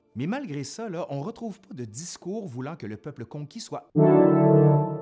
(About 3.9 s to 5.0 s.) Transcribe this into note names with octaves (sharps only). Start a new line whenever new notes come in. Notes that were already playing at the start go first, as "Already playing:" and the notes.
D3 D#3 F#3 E4 A4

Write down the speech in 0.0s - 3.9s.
Mais malgré ça, on ne retrouve pas de discours voulant que le peuple conquis soit